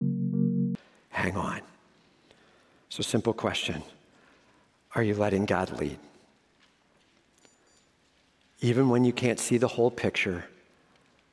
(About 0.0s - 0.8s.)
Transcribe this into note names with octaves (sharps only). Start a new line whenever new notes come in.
C#3 F#3 A#3
C#3 F#3 A#3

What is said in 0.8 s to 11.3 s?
Hang on. So, simple question Are you letting God lead? Even when you can't see the whole picture,